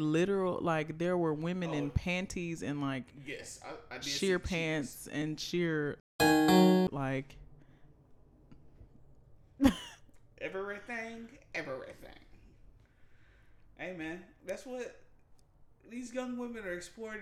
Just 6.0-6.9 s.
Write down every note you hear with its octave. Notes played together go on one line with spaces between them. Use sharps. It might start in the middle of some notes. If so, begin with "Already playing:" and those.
D#3 G#5
F#3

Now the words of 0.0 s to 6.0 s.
literal, like there were women in Oh. panties and like Yes, I, I did. sheer pants and sheer